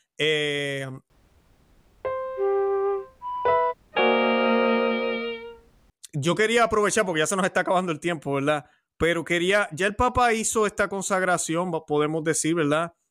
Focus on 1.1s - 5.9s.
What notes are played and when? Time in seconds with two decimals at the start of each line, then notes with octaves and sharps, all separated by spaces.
2.05 C5
2.38 G4
3.22 B5
3.45 B4 E5
3.97 A#3 F#4 A#4 C5 D5 D#5 G#5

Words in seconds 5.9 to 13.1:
yo quería aprovechar, porque ya se nos está acabando el tiempo, ¿verdad? Pero quería, ya el Papa hizo esta consagración, podemos decir, ¿verdad?